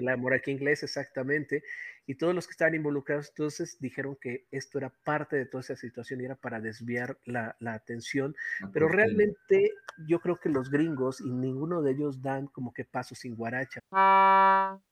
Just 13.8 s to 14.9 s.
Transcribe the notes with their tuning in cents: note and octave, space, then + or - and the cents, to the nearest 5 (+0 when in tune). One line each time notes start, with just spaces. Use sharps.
G3 -25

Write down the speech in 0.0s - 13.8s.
La monarquía inglesa, exactamente y todos los que estaban involucrados entonces dijeron que esto era parte de toda esa situación y era para desviar la, atención, pero realmente yo creo que los gringos y ninguno de ellos dan como que paso sin guaracha,